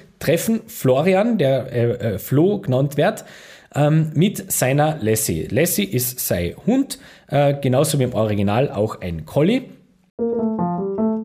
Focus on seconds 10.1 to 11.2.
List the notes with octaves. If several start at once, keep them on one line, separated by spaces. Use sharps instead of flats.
A#3
A#3
A3
F3
G3
A3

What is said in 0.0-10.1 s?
treffen Florian, der äh, äh, Flo genannt wird, ähm, mit seiner Lassie. Lassie ist sein Hund, äh, genauso wie im Original auch ein Collie.